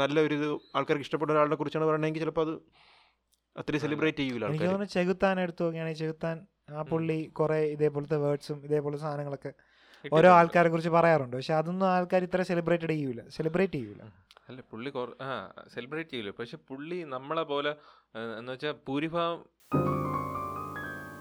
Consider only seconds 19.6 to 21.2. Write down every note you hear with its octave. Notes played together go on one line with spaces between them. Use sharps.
F#2 D3 G3 C4 F4 D#6
C#6
D6
C6
C#6
D6
D#6
G#6
G6